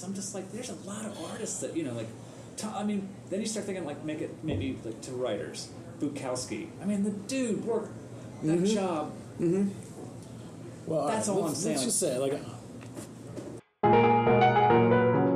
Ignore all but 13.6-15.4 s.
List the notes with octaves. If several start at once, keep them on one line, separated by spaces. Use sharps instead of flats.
A#2 G#3 G#4
A#4
G#4
B2 G#3 A#4
F#5
G#4
A#2 F#3 A#4
B4
C#3 F#3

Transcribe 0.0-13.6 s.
I'm just like, there's a lot of artists that you know, like, t- I mean, then you start thinking like, make it maybe like to writers, Bukowski. I mean, the dude worked that job. Well, That's all all right, I'm let's, saying, Let's just say, like,